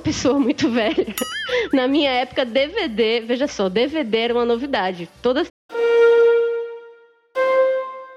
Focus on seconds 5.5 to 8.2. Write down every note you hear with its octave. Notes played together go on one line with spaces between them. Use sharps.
A#4
C5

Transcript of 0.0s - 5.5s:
pessoa muito velha, na minha época DVD, veja só, DVD era uma novidade. Todas